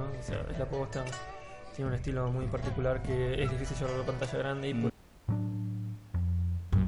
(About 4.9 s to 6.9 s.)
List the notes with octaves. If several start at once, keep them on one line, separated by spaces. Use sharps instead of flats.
A2 F#3 D4
F2
A#1 F#2 A#2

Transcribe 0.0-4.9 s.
O sea, la posta tiene un estilo muy particular que es difícil llevarlo a la pantalla grande y por